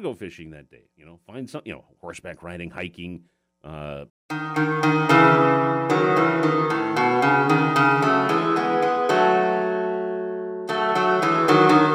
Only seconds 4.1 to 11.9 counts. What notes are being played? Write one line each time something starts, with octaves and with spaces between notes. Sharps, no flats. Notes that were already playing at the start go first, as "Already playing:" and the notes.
D#3
D#3
D#3
C#3 E3
D#3 F#3
C#3 E3
D#3
A2
B2
C#3
D#3
C#3
F#3 A3
E3 G#3
G#3 B3
G#3 B3
F#3 A3
F#3 A3
F#3 A3
E3 G#3
D#3 F#3
D#3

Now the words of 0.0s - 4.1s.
go fishing that day. You know, find some you know horseback riding, hiking, uh,